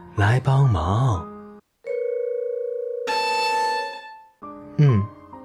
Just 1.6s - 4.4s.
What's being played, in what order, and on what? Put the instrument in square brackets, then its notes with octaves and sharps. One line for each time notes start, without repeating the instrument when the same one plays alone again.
[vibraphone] A#4 B4 C#5
[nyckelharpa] A5